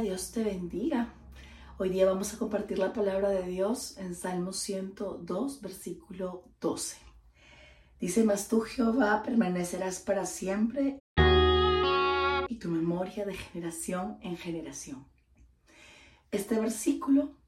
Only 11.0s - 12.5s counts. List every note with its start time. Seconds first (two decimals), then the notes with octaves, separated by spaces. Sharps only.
11.18 D#2 F#4 G#4 A#6
11.83 C#4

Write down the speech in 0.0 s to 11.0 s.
Dios te bendiga. Hoy día vamos a compartir la palabra de Dios en Salmo 102, versículo 12. Dice, mas tú Jehová permanecerás para siempre